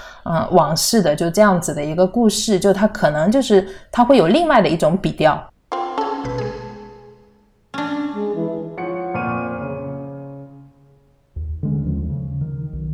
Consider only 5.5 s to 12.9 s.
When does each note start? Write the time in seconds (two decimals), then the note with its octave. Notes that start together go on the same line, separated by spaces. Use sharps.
5.72 C4 F4
5.98 C#4 G#4 A4
6.24 G#1 B2 B4
6.38 G#3 G#4
7.74 C#4 D4
8.12 G#3
8.35 E3
8.77 F3 C#5 F#5 C#7
9.14 F2 A#2 C5 C#6 F6 D#7
9.61 C#3
11.36 D#2
11.63 D3 G#3 C#4
11.85 D#2 F3 G#3
12.09 C#3
12.41 D#3
12.73 B1